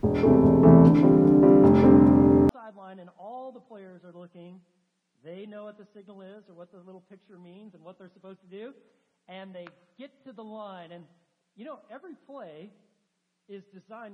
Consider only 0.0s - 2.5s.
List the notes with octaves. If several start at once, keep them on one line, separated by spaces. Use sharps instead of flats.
E1
E2 C3 E3 A3
E1
E2 C3 E3 A3
D3
G3 C4 F4
D3
G3 C4 F4
F1
D3 G3 C4